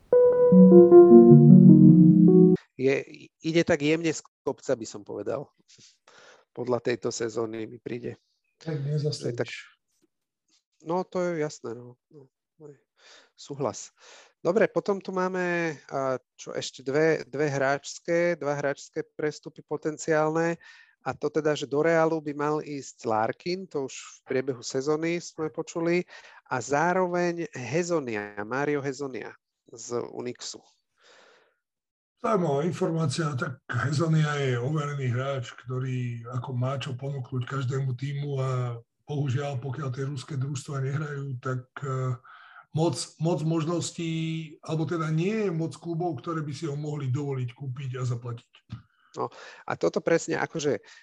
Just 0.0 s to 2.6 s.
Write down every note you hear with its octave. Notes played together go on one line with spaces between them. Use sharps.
B4
B4
F#3
F4
F4
A#3
D3
F#3
D#4
F3
G#3
F#4